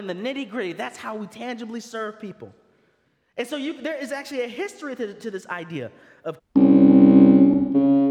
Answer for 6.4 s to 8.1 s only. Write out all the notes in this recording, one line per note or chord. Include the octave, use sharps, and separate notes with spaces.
C2 C#4
C#3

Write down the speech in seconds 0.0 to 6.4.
in the nitty gritty. That's how we tangibly serve people. And so you, there is actually a history to, to this idea of